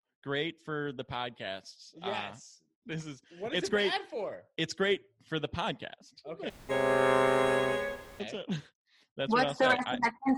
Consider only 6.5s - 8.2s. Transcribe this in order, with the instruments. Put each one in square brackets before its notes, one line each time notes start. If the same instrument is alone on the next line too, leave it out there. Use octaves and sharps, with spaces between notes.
[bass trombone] C3 [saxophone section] G#3 B3 C#5